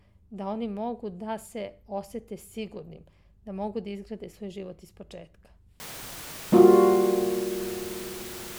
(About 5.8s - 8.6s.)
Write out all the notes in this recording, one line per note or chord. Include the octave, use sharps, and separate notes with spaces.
G3 A#3 F4 F#4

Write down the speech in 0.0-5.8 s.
da oni mogu da se osete sigurnim, da mogu da izgrade svoj život iz početka.